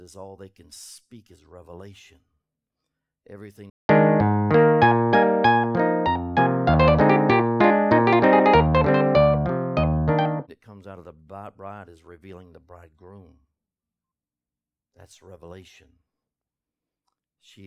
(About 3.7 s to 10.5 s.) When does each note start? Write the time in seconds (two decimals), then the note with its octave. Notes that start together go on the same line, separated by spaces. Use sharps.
3.89 D#3 G#3 D4
4.20 G#2
4.51 D#3 A#3
4.82 A#2 G#5
5.13 G3 A#3 D#4 G#5
5.44 A#2 G#5
5.75 F3 A#3 D#4
6.06 F2 A#5
6.37 C3 F3 A#3 G#5
6.67 D#2 F5
6.79 C5
6.88 D5
6.99 D3 G#3 C4 D#4
7.09 G4
7.29 A#2 G4
7.60 G#3 D4 F4
7.91 A#2 D#4
8.07 G4
8.13 F4
8.22 G3 C4 D#4
8.33 G#4
8.46 G#4
8.53 D#2 A#4
8.75 C5
8.84 D3 G3 C4
8.94 C5
9.15 D2 D5
9.46 C3 F3
9.77 D#2 D#5
10.08 D#3 A#3 D4
10.19 G5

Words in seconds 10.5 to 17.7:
that comes out of the bride is revealing the bridegroom. That's revelation she